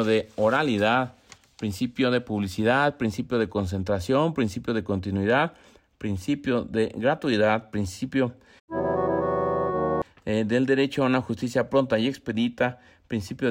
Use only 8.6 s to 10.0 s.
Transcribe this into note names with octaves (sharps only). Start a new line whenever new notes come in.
E2 C3 F#3 B3 E4
E4
F#4
E4
F#4
D#2 D#3 F#3